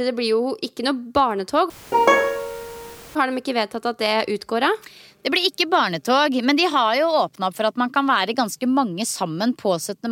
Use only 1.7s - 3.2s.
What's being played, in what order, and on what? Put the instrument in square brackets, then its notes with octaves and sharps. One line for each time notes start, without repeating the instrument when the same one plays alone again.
[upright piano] A#4 A#5
[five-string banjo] C#5